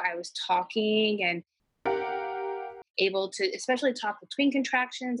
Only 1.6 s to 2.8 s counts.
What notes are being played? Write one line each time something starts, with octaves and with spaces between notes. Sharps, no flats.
G4 A#4 F5 F#5